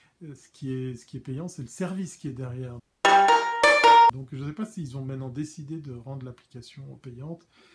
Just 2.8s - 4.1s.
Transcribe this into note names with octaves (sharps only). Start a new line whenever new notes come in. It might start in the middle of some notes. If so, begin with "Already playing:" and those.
G3
A#4
D5
A#4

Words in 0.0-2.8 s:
ce qui est, ce qui est payant, c'est le service qui est derrière.